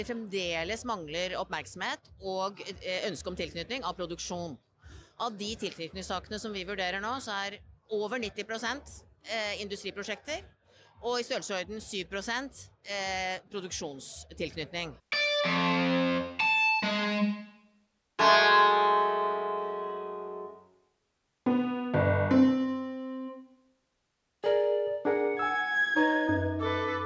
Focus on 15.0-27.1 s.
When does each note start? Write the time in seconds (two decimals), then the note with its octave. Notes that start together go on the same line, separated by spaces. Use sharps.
15.13 D5
15.45 F2
16.40 A5
16.83 G#3
18.19 F#2 G#3 A3
21.46 B3
21.94 G1
22.31 C4
24.44 G#4 A#4 D5
25.05 D4 G#4 A#4 F#5
25.39 G#5 E6 G#6
25.96 D#4 B4 C#5
26.29 F#2 D#4
26.60 A4 B4 D6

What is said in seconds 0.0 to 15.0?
vi fremdeles mangler oppmerksomhet og eh, ønske om tilknytning av produksjon. Av de tilknytningssakene som vi vurderer nå, så er over 90 eh, industriprosjekter. Og i størrelsesorden 7% produksjonstilknytning.